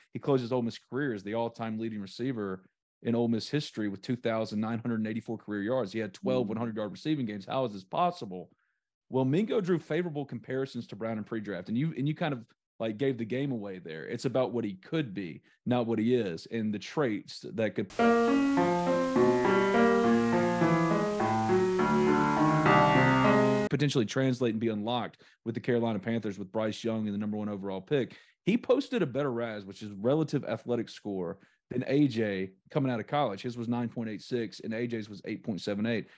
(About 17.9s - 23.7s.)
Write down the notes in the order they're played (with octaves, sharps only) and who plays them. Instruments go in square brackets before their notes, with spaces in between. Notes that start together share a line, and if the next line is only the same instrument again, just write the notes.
[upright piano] A#3
C#4
F3
C4
B2
G3
A#3
A#2
F3
E3
G#3
A2
F#3
D2
D3
D#3
C2
C3
G#3